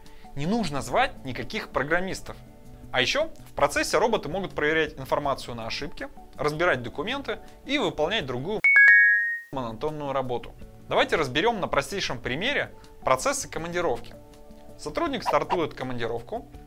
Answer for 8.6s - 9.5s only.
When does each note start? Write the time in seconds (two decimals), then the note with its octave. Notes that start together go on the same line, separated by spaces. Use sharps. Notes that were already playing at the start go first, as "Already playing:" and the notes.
8.64 C#7
8.76 G#6
8.88 A#6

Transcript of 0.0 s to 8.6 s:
Не нужно звать никаких программистов. А еще в процессе роботы могут проверять информацию на ошибки, разбирать документы и выполнять другую